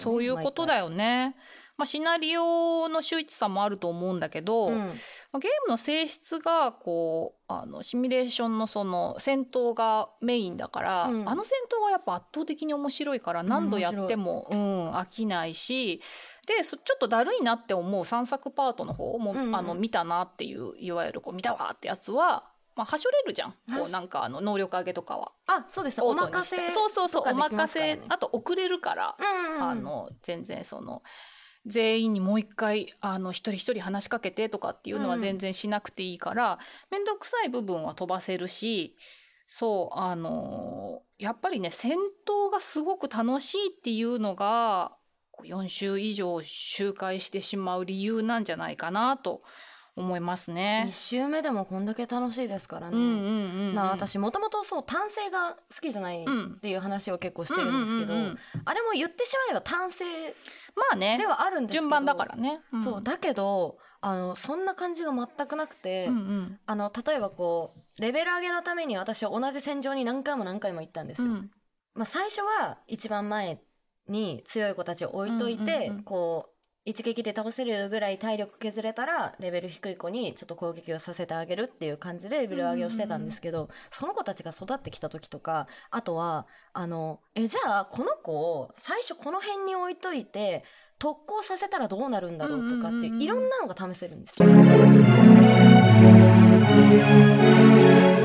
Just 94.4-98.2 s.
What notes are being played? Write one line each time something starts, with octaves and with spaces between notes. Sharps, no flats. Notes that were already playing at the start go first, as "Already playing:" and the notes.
Already playing: C#3 F3 G#3
A4
B2 F#3 A3 F5
F#5
A2 F#3 A3
C#3 G#3 F#5
G#5
C#3 F#3 A3 F#5
G#5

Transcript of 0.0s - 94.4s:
そういうことだよ。よね。まあ、シナリオの秀逸さもあると思うんだけど、うん。まあゲームの性質が、こう、あの、シミュレーションのその、戦闘がメインだから、うんあの戦闘がやっぱ圧倒的に面白いから、何度やっても、うん、飽きないし、で、そちょっとだるいなって思う散策パートの方も、うんうんあの、見たなっていう、いわゆるこう、見たわってやつは、まあ、はしょれるじゃん。こう、なんか、あの、能力上げとかは。あ、そうです。お任せ、してそうそうそう、お任せ、ああと遅れるから、うんうん、あの、全然その、全員にもう一回、あの、一人一人話しかけてとかっていうのは全然しなくていいから、めんどくさい部分は飛ばせるし、そう、あのやっぱりね、戦闘がすごく楽しいっていうのが、こう4週以上周回してしまう理由なんじゃないかなと 思いますね一。周目でもこんだけ楽しいですからね。うんうんうんうん。な私もともとそう単性が好きじゃないっていう話を結構してるんですけど、うんうんうんうんあれも言ってしまえば単性まあねで、はあるんですけど順番だからね。んそうだけどあのそんな感じが全くなくて、うんうん。あの例えばこうレベル上げのために私は同じ戦場に何回も何回も行ったんですよ、うんまあ、最初は一番前に強い子たちを置いといて、うんうんうんこう一撃で倒せるぐらい体力削れたらレベル低い子にちょっと攻撃をさせてあげるっていう感じでレベル上げをしてたんですけど、その子たちが育ってきた時とかあとはあのえじゃあこの子を最初この辺に置いといて特攻させたらどうなるんだろうとかっていろんなのが試せるんですよ。